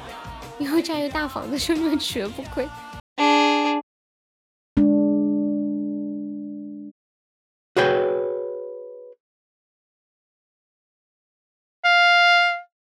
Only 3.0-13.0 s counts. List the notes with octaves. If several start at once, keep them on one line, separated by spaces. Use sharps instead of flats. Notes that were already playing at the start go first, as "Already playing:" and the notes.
D4 G#4
G#3 D4
F#4 G#4 B4 C#5 G5
F5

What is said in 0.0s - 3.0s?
以后家有大房子，兄弟们绝不亏。